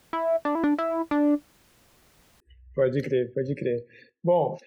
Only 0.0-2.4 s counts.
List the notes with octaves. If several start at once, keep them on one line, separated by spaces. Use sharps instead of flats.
E4
D4
E4
D4
E4
D4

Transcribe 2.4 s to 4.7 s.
Pode crer, pode crer. Bom,